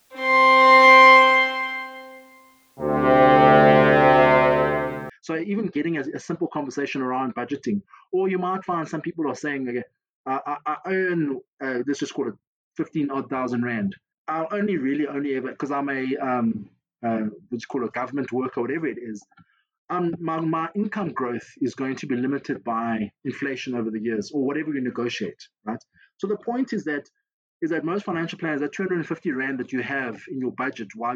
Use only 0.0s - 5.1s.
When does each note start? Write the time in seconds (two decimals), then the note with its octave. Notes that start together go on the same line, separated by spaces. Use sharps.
0.15 C4 C6
2.80 D2 C3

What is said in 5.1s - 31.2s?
So even getting a, a simple conversation around budgeting, or you might find some people are saying, okay, I, I, earn uh, let's just call it fifteen odd thousand rand. I'll only really only ever because I'm a um, uh, what's called a government worker, whatever it is. Um, my, my income growth is going to be limited by inflation over the years or whatever you negotiate, right? So the point is that is that most financial planners, that 250 rand that you have in your budget while